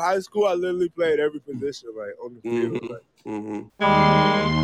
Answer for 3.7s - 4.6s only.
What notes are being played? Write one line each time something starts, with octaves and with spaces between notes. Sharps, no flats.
D#2 G3 G#3 C6